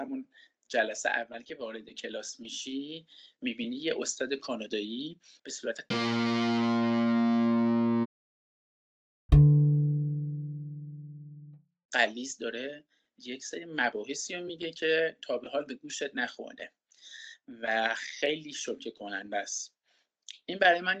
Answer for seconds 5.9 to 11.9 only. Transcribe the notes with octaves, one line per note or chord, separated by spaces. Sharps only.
A#2 A#3
D3 E3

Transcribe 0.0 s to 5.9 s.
همون جلسه اول که وارد کلاس میشی می‌بینی یه استاد کانادایی به صورت